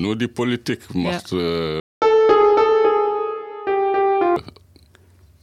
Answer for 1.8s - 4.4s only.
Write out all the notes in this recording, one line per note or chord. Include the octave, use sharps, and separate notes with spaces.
A4
G#4
A4
G#4
G4
G4
F4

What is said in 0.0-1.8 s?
Nur die Politik macht ja.